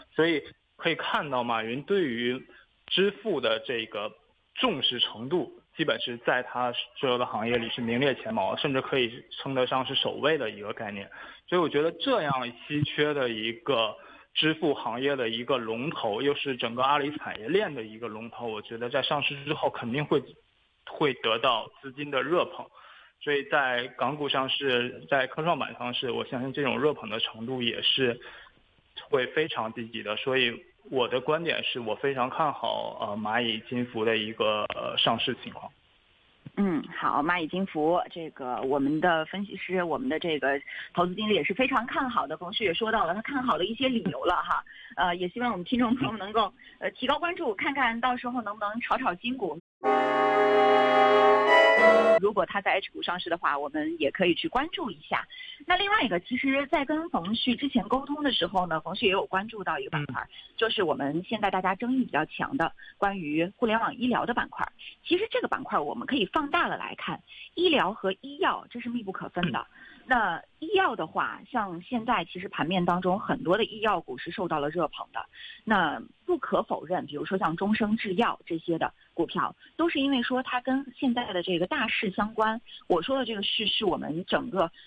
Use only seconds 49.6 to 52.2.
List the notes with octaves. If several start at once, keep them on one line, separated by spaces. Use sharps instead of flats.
C3 G#3 C4 D4 F#4 G#4
C#4 E4 A4 D#5 B5
C#2 G2 G#3 A3 A#4 E5